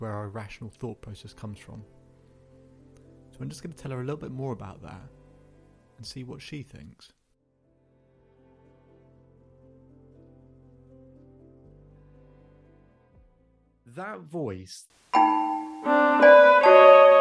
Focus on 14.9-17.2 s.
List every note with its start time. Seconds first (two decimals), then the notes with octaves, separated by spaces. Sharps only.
15.14 D#4 G5 B5
15.84 C4 D4
16.22 B4 C5 D5 G#5
16.63 F#4 C#5 D#5 A5